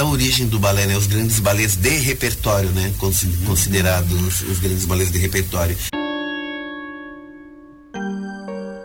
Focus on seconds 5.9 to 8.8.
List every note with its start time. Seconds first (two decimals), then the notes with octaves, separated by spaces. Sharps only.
5.93 D4 D#4 F4 C#5 A5
7.94 G3 A#3 G6
8.48 A#4 C#5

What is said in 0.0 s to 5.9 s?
origem do balé, né? Os grandes balés de repertório, né? Considerados os, os, grandes balés de repertório.